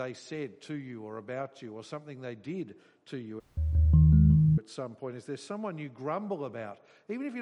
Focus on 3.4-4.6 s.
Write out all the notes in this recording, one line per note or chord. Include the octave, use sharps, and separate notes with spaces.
D#2
D#2
D#3
G#3
D#3